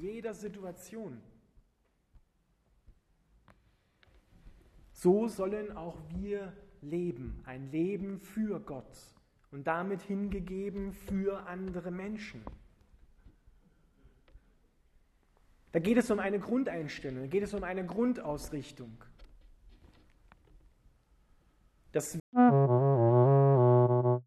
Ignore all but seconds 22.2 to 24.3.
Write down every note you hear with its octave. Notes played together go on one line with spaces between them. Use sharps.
B3
C#3
B2
C#3
A#2
B2
C#3
B2
B2
B2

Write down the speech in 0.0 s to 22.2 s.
jeder Situation. So sollen auch wir leben, ein Leben für Gott und damit hingegeben für andere Menschen. Da geht es um eine Grundeinstellung, da geht es um eine Grundausrichtung. Dass